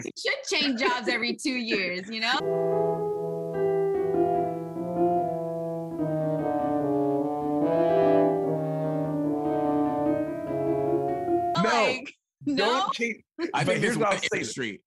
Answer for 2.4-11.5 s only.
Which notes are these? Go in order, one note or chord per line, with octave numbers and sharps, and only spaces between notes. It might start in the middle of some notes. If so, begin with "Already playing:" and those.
Already playing: E3 G4 G#4
G#4
G#4
E3
G4
E3 F#4
F4
E4
F3 E4
F4
E3 E4
E4
D#3 D#4
D4
D3 D#4
D4
C#3 D4
D3
D4
E3 D#4
F4
G4
D4
D4
D#3 C#4
D4
D4
D3 E4
D#4
D4
D4
D#4
E4
C#3 E4
E4
F4
F#4
F4